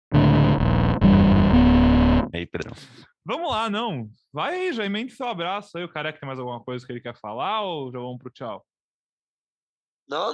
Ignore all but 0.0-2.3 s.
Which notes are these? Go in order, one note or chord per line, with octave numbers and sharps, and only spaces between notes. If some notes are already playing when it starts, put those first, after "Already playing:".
C#2 A2 D3
D#1 A#1
F#1 E2 G2 G3
D1 B3